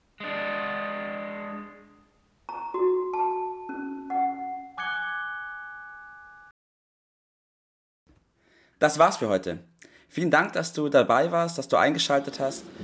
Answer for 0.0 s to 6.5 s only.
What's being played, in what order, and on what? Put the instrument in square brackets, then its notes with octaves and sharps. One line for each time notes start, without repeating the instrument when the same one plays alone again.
[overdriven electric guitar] G#3 D4
[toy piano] A#5
F#4
A5
C#4
F#5
[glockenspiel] G#5 D6 F#6 G#6 C#7 G7